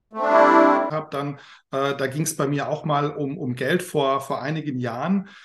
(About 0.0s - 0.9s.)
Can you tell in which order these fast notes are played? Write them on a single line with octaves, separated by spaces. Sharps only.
A3 C4 D4 G3 E4